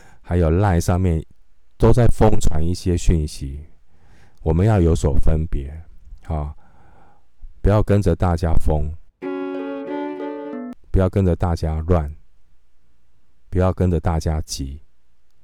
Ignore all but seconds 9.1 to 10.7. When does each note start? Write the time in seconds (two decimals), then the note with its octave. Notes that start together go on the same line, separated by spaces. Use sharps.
9.22 C#4 F#4
9.55 A4 C#5
9.87 D4 F#4
10.20 D4 A4 C#5
10.53 B3